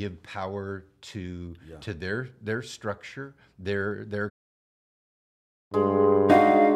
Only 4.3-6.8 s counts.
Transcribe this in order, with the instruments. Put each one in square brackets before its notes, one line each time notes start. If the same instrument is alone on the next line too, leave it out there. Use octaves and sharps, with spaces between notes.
[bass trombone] G2 [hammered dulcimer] G#3
[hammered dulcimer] G#3 D4 F#4 [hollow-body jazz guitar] D#4 [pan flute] F5